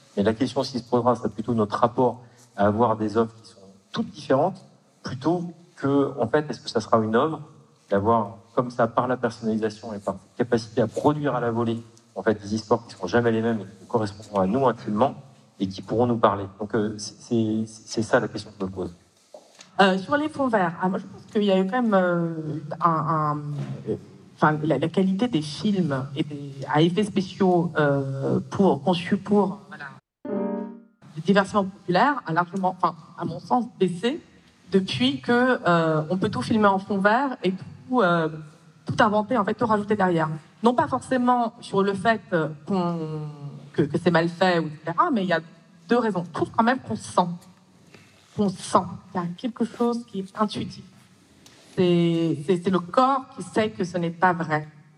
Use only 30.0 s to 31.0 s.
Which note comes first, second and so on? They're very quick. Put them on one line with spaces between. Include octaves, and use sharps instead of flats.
D4 G#3 G3 A#3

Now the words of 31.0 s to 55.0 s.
le divertissement populaire a largement, enfin, à mon sens, baissé depuis que euh, on peut tout filmer en fond vert et tout, euh, tout inventer, en fait, tout rajouter derrière. Non pas forcément sur le fait qu'on que, que c'est mal fait, etc., mais il y a deux raisons. Tout quand même qu'on sent qu'on sent. Il y a quelque chose qui est intuitif. C'est le corps qui sait que ce n'est pas vrai.